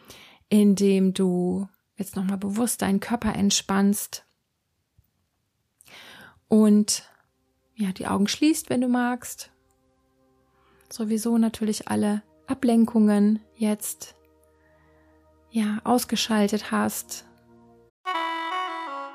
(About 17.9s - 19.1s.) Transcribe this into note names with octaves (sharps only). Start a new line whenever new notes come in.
F#4
E4
F#4
E4
C#4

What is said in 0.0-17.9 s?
indem du jetzt nochmal bewusst deinen Körper entspannst und ja, die Augen schließt, wenn du magst. Sowieso natürlich alle Ablenkungen jetzt ja ausgeschaltet hast